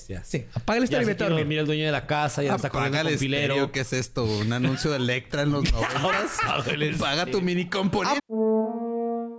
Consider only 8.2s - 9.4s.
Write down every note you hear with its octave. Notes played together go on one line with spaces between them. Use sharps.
A3
A#3